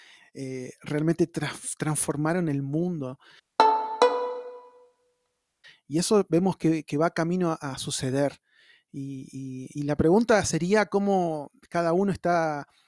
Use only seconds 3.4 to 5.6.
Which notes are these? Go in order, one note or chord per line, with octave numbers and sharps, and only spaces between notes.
A4
B4